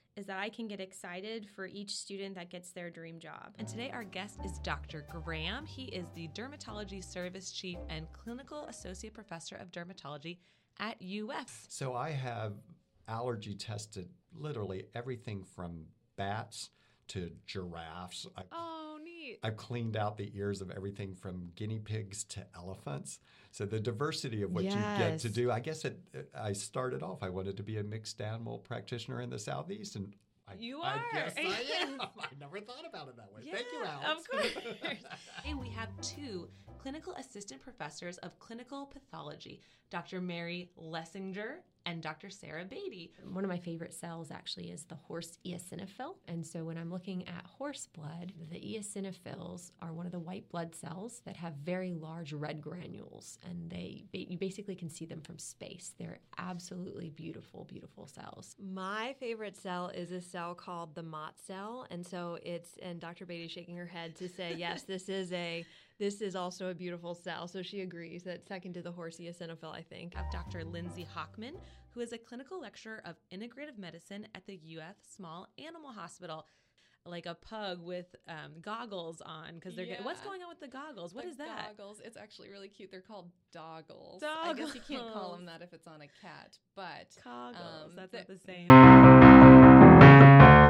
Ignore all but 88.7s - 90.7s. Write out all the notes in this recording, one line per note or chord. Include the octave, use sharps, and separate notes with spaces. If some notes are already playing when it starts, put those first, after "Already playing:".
Already playing: C3
C2
C3
C2
C3
C2
E1
C#3
C#3
D2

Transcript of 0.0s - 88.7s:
is that I can get excited for each student that gets their dream job. And today our guest is Dr. Graham. He is the Dermatology Service Chief and Clinical Associate Professor of Dermatology at UF. So I have allergy tested literally everything from bats to giraffes. I, oh, neat. I've cleaned out the ears of everything from guinea pigs to elephants. So the diversity of what Yes. you get to do. I guess it, I started off, I wanted to be a mixed animal practitioner in the Southeast. And I, You I are. guess I am. I never thought about it that way. Thank you, Yeah, Alex. Of course. and we have two clinical assistant professors of clinical pathology, Dr. Mary Lessinger and Dr. Sarah Beatty. One of my favorite cells actually is the horse eosinophil. And so when I'm looking at horse blood, the eosinophils are one of the white blood cells that have very large red granules. And they you basically can see them from space. They're absolutely beautiful, beautiful cells. My favorite cell is a cell called the Mott cell, and so it's and Dr. Beatty shaking her head to say yes, this is a this is also a beautiful cell. So she agrees that second to the horse eosinophil, I think. Of Dr. Lindsay Hockman, who is a clinical lecturer of integrative medicine at the UF Small Animal Hospital. Like a pug with um, goggles on because they're Yeah. what's going on with the goggles? What The is that? Goggles. It's actually really cute. They're called doggles. doggles. I guess you can't call them that if it's on a cat, but Coggles, um, that's th- not the same.